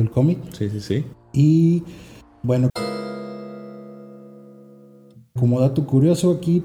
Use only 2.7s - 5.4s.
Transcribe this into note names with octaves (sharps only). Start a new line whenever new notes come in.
C#2 B3 E4 A#4 F5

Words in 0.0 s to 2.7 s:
el cómic. Sí, sí, sí. Y bueno,